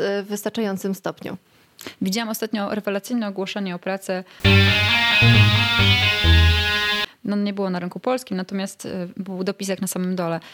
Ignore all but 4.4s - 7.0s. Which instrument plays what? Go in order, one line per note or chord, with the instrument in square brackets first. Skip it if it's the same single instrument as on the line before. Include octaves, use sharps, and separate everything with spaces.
[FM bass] G2 [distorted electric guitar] G3
[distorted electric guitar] G#3
A#3
G#3
[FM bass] A#2
[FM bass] G#2 [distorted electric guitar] G#3
[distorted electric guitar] A#3
[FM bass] G2 [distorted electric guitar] B3
[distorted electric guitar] G#3
[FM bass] E2